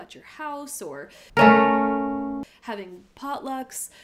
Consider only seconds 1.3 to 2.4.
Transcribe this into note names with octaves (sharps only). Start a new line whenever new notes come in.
A3 C#4 A#4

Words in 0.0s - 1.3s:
at your house or